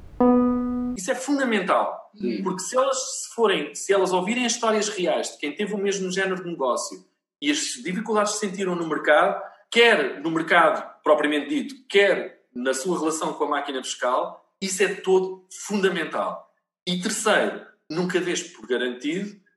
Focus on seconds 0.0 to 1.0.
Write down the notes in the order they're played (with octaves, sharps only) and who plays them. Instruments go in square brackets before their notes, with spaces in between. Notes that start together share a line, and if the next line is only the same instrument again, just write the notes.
[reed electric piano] B3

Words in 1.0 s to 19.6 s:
Isso é fundamental. Sim. Porque se elas se forem, se elas ouvirem as histórias reais de quem teve o mesmo género de negócio e as dificuldades que sentiram no mercado, quer no mercado propriamente dito, quer na sua relação com a máquina fiscal, isso é todo fundamental. E terceiro, nunca deixe por garantido